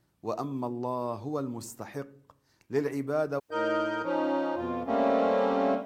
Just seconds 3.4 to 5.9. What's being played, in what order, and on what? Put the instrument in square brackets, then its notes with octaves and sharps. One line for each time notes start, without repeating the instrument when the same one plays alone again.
[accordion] A2 D#4 A#4 D#5 G6
F3 C#4 D#4
F2 B2 F4
G3 A3 A#3 C4 C#4